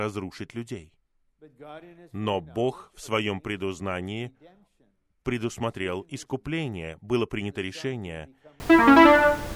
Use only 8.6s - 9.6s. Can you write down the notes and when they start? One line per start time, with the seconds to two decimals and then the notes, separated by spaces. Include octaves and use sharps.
8.69 E4
8.78 A#3
8.87 C#4
8.96 E4
9.05 D4